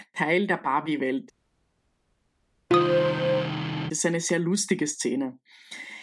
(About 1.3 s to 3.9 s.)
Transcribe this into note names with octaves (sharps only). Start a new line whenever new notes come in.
C2 D#3 F4 C5 D#6